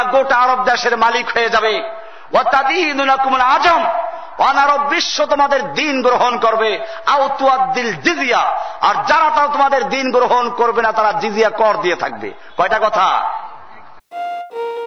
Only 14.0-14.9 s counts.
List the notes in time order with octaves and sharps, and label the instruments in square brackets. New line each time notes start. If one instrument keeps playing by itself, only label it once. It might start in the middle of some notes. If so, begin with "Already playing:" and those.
[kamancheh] F5
A#4